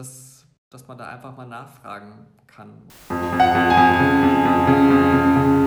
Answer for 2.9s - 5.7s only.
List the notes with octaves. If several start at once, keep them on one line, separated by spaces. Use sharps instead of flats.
F2
F2
F#5
F2
G#5
F2
C#3
F2
F2
C#3
F2
C#3
C#3